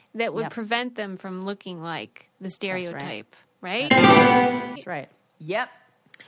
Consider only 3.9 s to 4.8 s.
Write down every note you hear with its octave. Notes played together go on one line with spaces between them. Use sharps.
C4
F3
G4
E3
B3